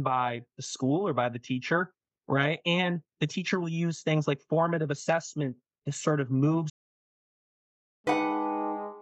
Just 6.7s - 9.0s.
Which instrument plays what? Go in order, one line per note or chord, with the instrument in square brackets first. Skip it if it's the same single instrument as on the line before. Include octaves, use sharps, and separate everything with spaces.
[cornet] G#3 [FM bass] D#4 [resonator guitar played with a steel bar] B4 F#5 [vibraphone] G5 A5 D6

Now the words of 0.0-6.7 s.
by the school or by the teacher, right? And the teacher will use things like formative assessment to sort of move